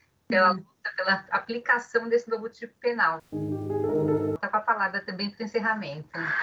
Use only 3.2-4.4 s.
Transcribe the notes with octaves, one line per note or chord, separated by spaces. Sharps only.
G#2 D#3 G#4
G4
G#4
A4
G#2 D#3 A#4
A4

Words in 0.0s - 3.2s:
pela uhum. luta, pela aplicação desse novo tipo penal.